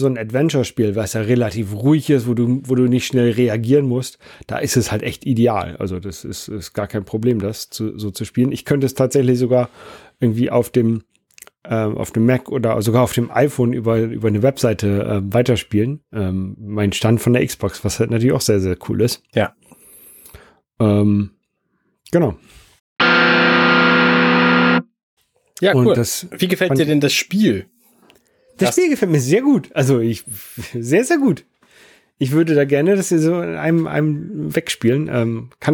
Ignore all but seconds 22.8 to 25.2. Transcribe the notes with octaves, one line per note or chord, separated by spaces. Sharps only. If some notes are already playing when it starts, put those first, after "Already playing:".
F3 B3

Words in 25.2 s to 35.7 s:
Ja, cool. Das Wie gefällt dir denn das Spiel? Das, das Spiel gefällt mir sehr gut. Also ich, sehr, sehr gut. Ich würde da gerne das so in einem, einem wegspielen. Ähm, kann